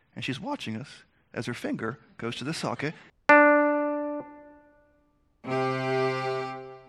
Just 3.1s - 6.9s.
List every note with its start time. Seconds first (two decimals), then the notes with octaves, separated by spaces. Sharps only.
3.29 D4
5.47 C3 G4